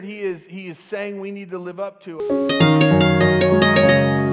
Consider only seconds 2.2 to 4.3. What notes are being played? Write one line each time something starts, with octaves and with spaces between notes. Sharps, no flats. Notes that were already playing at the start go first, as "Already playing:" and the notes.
Already playing: G#4
C#4
D#5
D#3 F5
C#5
F#2
F5
F#2 D#5
C#5
G#3
D#5
C#5
C#3
D#5